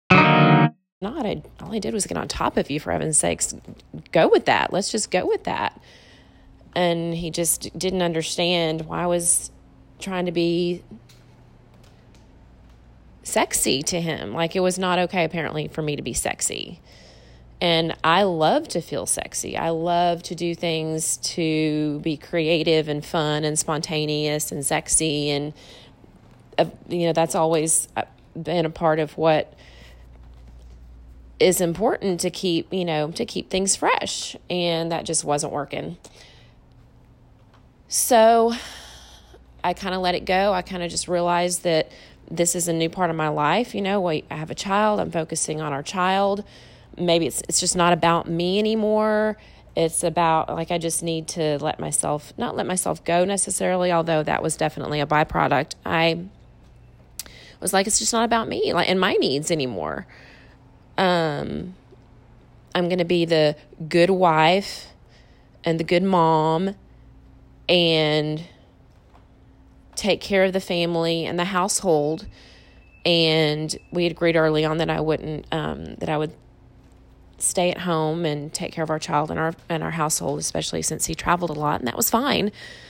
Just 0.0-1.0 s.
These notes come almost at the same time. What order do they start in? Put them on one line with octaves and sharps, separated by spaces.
F#3 D3 D#4 D#3 A#3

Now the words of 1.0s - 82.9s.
not. I, all I did was get on top of you, for heaven's sakes. Go with that. Let's just go with that. And he just didn't understand why I was trying to be sexy to him. Like it was not okay, apparently, for me to be sexy. And I love to feel sexy. I love to do things to be creative and fun and spontaneous and sexy. And, uh, you know, that's always uh, been a part of what is important to keep, you know, to keep things fresh. And that just wasn't working. So I kind of let it go. I kind of just realized that this is a new part of my life. You know, I have a child, I'm focusing on our child maybe it's it's just not about me anymore. It's about like i just need to let myself not let myself go necessarily although that was definitely a byproduct. I was like it's just not about me like and my needs anymore. Um i'm going to be the good wife and the good mom and take care of the family and the household. And we had agreed early on that I wouldn't um, that I would stay at home and take care of our child and our and our household, especially since he traveled a lot, and that was fine.